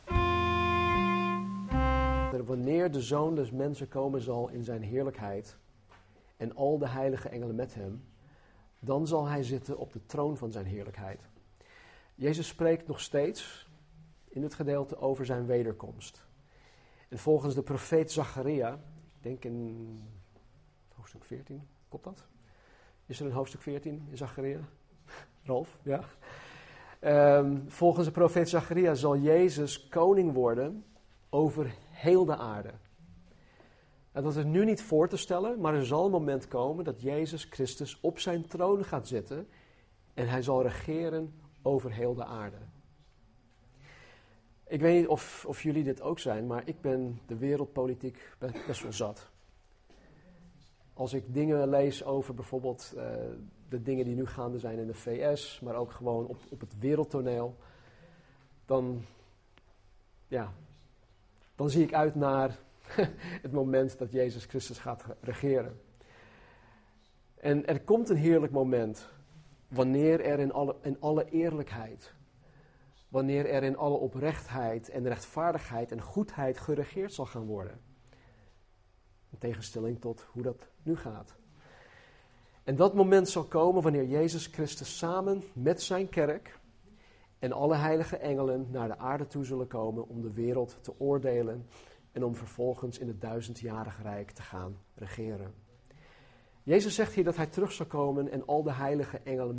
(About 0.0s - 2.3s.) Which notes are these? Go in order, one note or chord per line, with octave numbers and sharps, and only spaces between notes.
F2 A2 F4
A#2 G3
C2 D3 C4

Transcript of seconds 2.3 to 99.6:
er: Wanneer de zoon des mensen komen zal in zijn heerlijkheid en al de heilige engelen met hem, dan zal hij zitten op de troon van zijn heerlijkheid. Jezus spreekt nog steeds in dit gedeelte over zijn wederkomst. En volgens de profeet Zacharia, ik denk in hoofdstuk 14, klopt dat? Is er een hoofdstuk 14 in Zacharia? Rolf, ja. Um, volgens de profeet Zacharia zal Jezus koning worden over heel de aarde. Dat is nu niet voor te stellen, maar er zal een moment komen dat Jezus Christus op zijn troon gaat zitten en hij zal regeren over heel de aarde. Ik weet niet of, of jullie dit ook zijn, maar ik ben de wereldpolitiek best wel zat. Als ik dingen lees over bijvoorbeeld uh, de dingen die nu gaande zijn in de VS, maar ook gewoon op, op het wereldtoneel, dan, ja, dan zie ik uit naar het moment dat Jezus Christus gaat regeren. En er komt een heerlijk moment wanneer er in alle, in alle eerlijkheid wanneer er in alle oprechtheid en rechtvaardigheid en goedheid geregeerd zal gaan worden. In tegenstelling tot hoe dat nu gaat. En dat moment zal komen wanneer Jezus Christus samen met zijn kerk en alle heilige engelen naar de aarde toe zullen komen om de wereld te oordelen en om vervolgens in het duizendjarige rijk te gaan regeren. Jezus zegt hier dat hij terug zal komen en al de heilige engelen